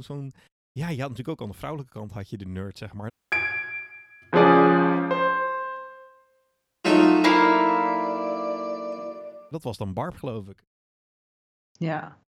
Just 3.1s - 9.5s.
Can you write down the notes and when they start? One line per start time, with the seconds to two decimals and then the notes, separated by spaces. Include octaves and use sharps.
3.32 G#6 D7
4.33 C#2 F3 C#4 G#4 D5
5.11 C5
6.85 F#3 A3 D#4 F4
7.24 A#3 E4 D5 F5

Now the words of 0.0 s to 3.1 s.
zo'n ja, je had natuurlijk ook aan de vrouwelijke kant had je de nerd, zeg maar.